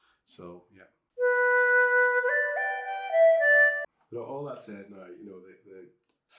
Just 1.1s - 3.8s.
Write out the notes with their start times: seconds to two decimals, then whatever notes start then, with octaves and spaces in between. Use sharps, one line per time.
1.18 B4
2.22 B4
2.28 D5
2.56 G5
2.84 G5
3.11 E5
3.39 D5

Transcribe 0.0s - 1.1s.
So yeah.